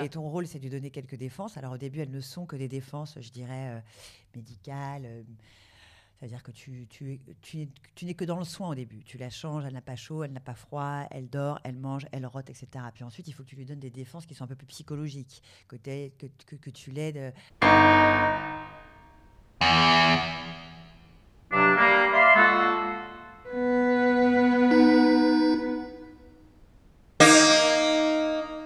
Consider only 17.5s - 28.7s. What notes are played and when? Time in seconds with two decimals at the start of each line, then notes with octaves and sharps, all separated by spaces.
17.62 G1 D#4 C7
19.61 E2
21.52 G2 C3 F#3 D4
21.76 G3 A#3
22.13 D5 E5 F5 B5 C6
22.35 D3 G#3 A#3 F4 F#4 A4
23.50 B3 B4
24.71 D#4
27.20 A#3 D#4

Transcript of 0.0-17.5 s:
Et ton rôle, c'est de lui donner quelques défenses. Alors au début, elles ne sont que des défenses, je dirais, euh, médicales. euh, c'est-à-dire que tu, tu, tu, n'es- que dans le soin au début. Tu la changes, elle n'a pas chaud, elle n'a pas froid, elle dort, elle mange, elle rote, etc. Puis ensuite, il faut que tu lui donnes des défenses qui sont un peu plus psychologiques, que tu l'aides euh,